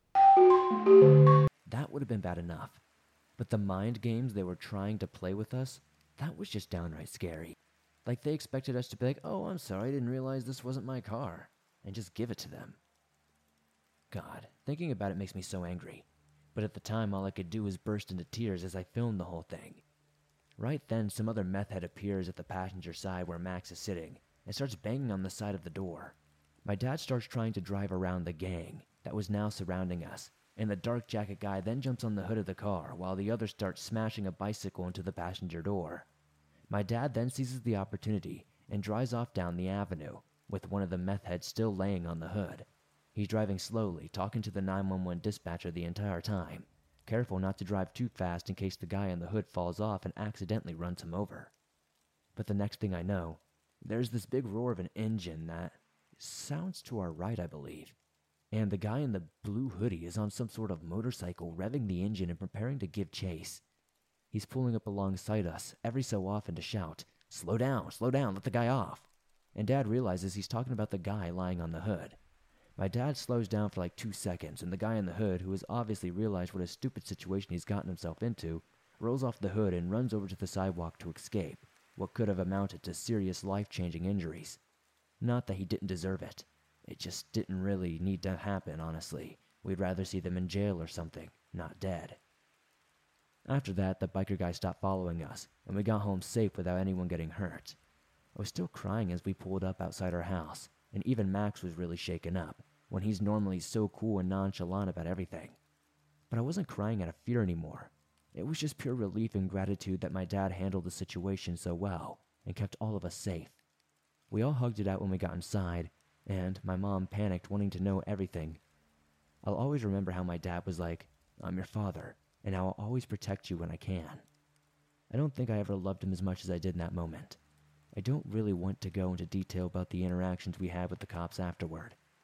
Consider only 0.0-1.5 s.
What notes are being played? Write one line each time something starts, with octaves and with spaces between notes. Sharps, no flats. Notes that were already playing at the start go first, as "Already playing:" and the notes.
G5
F#4
C6
A3
G4
D3
C#6